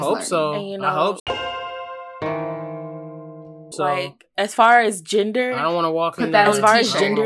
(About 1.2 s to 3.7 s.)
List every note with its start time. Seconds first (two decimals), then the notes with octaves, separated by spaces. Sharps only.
1.27 C5 F5 F7
2.22 D#3 E3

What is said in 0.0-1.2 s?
I hope learning. so. And, you know, I hope